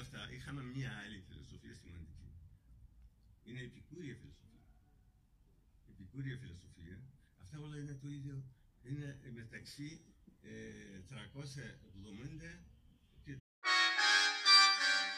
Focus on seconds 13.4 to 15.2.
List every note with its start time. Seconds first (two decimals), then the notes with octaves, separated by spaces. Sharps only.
13.64 E4 F#4 A#4 C#5 D#5 C#6
13.97 D4 D#4 F4 G#4 G5 G#5
14.45 D4 G4 G5 D6
14.78 G3 C#4 D4 C#5 G5